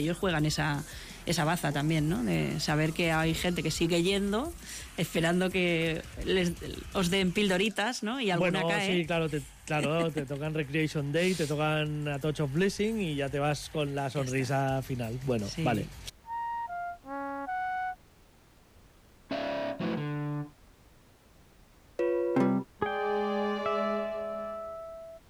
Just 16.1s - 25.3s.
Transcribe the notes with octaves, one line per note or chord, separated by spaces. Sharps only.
A#5
F5
C#4
F#5
C#4 C#5 D5 E5
F3 F#3 A3 E4 B4
D3
F4 B4 C#5
C3 G3
G#3 G#4 D5 G5
E5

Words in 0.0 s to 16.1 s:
Ellos juegan esa, esa baza también, ¿no? De saber que hay gente que sigue yendo, esperando que les, os den pildoritas, ¿no? Y alguna bueno, cae. sí, claro, te, claro, te tocan Recreation Day, te tocan A Touch of Blessing y ya te vas con la sonrisa final. Bueno, Sí. vale.